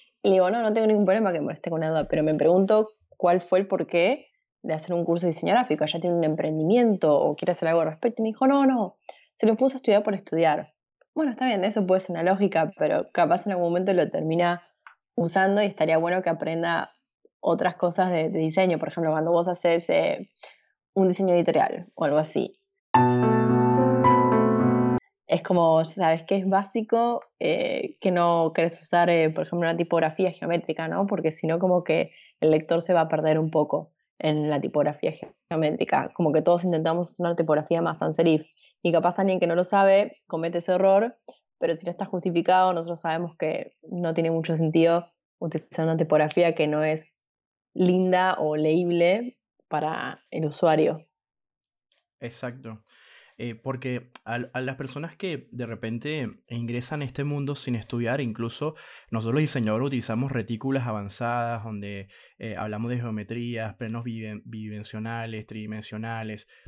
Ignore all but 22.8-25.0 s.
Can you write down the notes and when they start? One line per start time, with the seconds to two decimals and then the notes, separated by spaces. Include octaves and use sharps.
22.94 B2 A5
23.23 A3
23.49 B2
23.78 C4
24.04 B2 B5
24.32 A3
24.60 B2